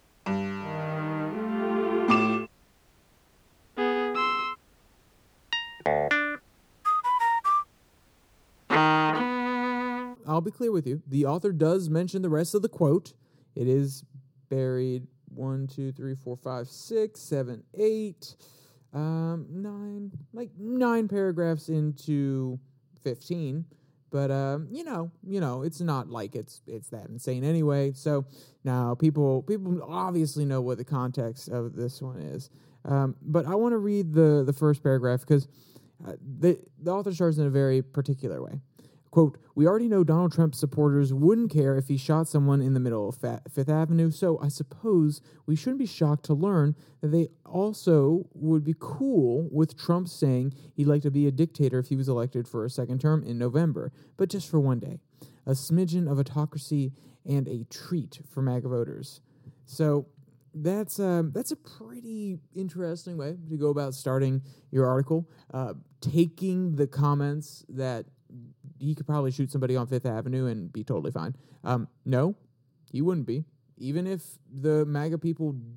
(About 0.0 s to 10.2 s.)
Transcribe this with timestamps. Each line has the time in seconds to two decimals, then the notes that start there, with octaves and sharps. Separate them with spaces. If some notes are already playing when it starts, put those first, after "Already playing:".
0.26 G2
0.63 D#3
1.36 A3 F4 G4
2.08 A2 D6 E7
3.78 B3 G#4
4.15 C6 E6
5.53 A#5
5.86 D2
6.11 D4
6.85 D#6
7.04 B5
7.20 A#5
7.45 D6
8.70 D#3
9.15 B3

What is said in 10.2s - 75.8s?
I'll be clear with you. The author does mention the rest of the quote. It is buried one, two, three, four, five, six, seven, eight um, nine, like nine paragraphs into 15. But um, you know, you know, it's not like it's it's that insane anyway. So now people people obviously know what the context of this one is. Um, but I want to read the the first paragraph because uh, the the author starts in a very particular way. Quote, we already know Donald Trump supporters wouldn't care if he shot someone in the middle of Fifth Avenue, so I suppose we shouldn't be shocked to learn that they also would be cool with Trump saying he'd like to be a dictator if he was elected for a second term in November, but just for one day. A smidgen of autocracy and a treat for MAGA voters. So that's um, that's a pretty interesting way to go about starting your article. Uh, taking the comments that he could probably shoot somebody on Fifth Avenue and be totally fine. Um, no, he wouldn't be. Even if the MAGA people